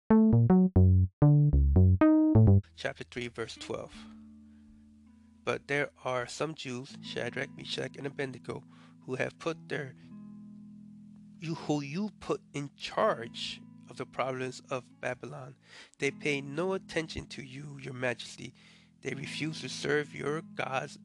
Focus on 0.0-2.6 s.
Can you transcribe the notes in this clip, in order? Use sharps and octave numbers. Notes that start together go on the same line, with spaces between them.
A3
A#2
F#3
F#2
D3
C#2
F#2
D#4
A2
G2